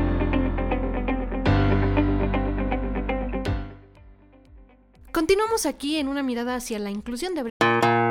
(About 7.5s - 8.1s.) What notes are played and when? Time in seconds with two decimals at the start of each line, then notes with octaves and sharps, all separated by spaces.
7.61 A#2
7.82 A#2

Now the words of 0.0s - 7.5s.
Continuamos aquí en una mirada hacia la inclusión